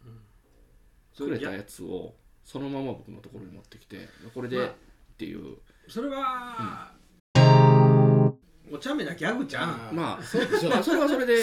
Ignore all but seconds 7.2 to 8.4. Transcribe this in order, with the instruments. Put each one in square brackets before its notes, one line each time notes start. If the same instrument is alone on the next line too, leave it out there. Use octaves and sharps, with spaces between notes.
[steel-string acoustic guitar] C3 D#3 G#3 G4 A#5